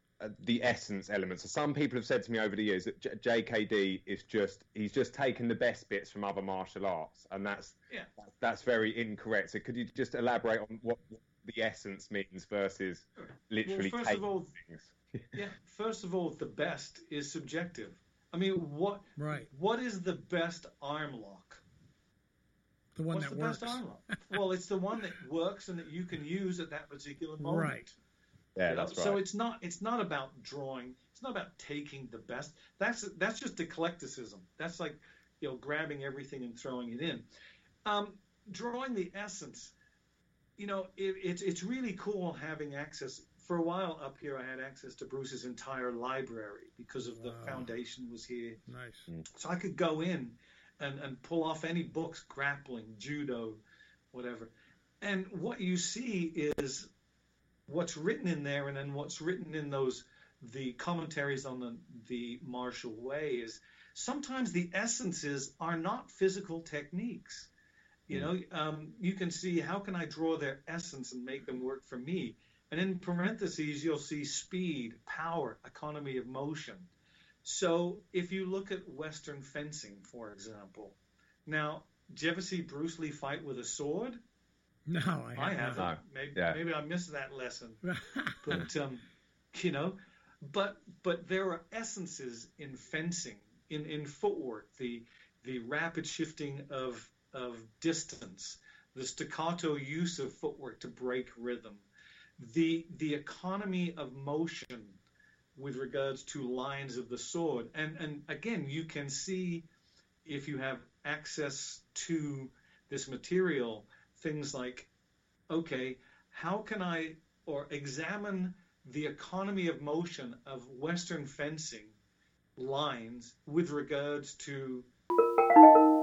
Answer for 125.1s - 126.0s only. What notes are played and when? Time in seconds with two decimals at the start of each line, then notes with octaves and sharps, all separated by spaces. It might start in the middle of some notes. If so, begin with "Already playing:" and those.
Already playing: F4
125.18 A#4
125.38 A#4 G5
125.50 F5
125.56 D#4
125.63 D#5 G5
125.75 A#4